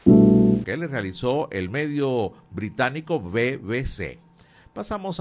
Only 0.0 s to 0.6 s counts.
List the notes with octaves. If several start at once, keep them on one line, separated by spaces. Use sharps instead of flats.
C2 B2 A3 D4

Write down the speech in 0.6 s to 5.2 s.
que le realizó el medio británico BBC. Pasamos